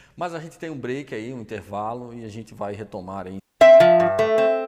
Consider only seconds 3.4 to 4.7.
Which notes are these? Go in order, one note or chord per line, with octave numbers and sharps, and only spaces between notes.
C4 E5
F3
G2
A3
C4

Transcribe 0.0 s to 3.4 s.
Mas a gente tem um break aí, um intervalo, e a gente vai retomar em